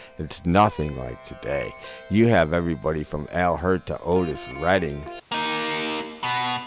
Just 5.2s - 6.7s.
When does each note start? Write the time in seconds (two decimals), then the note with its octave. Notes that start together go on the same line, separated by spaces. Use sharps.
5.32 A#3 D#4
6.23 B2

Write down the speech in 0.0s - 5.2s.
It's nothing like today. You have everybody from Al Hirt to Otis Redding